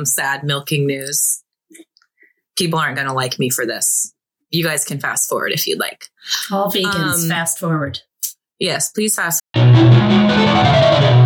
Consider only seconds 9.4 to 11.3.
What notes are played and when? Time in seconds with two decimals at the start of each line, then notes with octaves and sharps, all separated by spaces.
9.56 B2 D#4
9.74 B2 E4
9.92 G#3 F4
10.10 G#3 F#4
10.28 E2 B4
10.37 A4
10.46 E2 D5
10.55 F#5
10.64 C#3 F5
10.73 E5
10.82 C#3 D#5
10.92 D5
11.00 B2 G#4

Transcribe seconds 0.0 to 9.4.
sad milking news. People aren't going to like me for this. You guys can fast forward if you'd like. All vegans, Um, fast forward. Yes, please fast